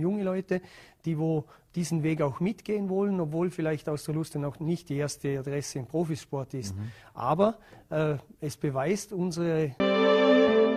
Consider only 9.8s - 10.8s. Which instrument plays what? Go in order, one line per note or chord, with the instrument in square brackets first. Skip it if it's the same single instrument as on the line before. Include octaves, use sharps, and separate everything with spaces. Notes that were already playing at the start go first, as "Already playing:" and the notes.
Already playing: [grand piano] G3 [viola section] C4 A4 D5
[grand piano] A3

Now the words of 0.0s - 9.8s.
junge Leute, die wo diesen Weg auch mitgehen wollen, obwohl vielleicht aus der Lust auch nicht die erste Adresse im Profisport ist. Mhm. Aber äh, es beweist unsere,